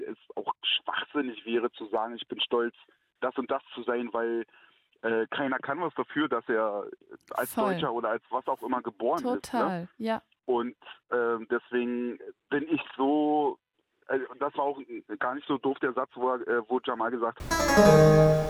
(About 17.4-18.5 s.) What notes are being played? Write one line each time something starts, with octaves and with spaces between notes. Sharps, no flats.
E4
D4
C#4
G#3
D#3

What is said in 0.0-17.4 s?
es auch schwachsinnig wäre zu sagen, ich bin stolz, das und das zu sein, weil äh, keiner kann was dafür, dass er als Voll. Deutscher oder als was auch immer geboren Total. ist. Total, ne? ja. Und äh, deswegen bin ich so, äh, das war auch gar nicht so doof der Satz, wo, er, äh, wo Jamal gesagt